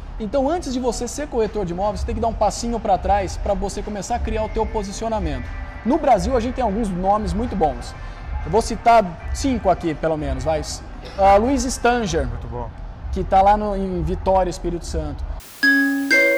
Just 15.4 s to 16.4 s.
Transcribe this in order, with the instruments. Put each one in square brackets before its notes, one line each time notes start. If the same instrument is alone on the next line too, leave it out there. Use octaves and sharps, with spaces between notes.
[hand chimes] C#4 [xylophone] G#6
[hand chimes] E4 B4 C#5 [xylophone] G6 C7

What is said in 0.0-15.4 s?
Então, antes de você ser corretor de imóveis, você tem que dar um passinho para trás para você começar a criar o teu posicionamento. No Brasil, a gente tem alguns nomes muito bons. Eu vou citar cinco aqui, pelo menos. Vai. Uh, Luiz Stanger, que está lá no, em Vitória, Espírito Santo.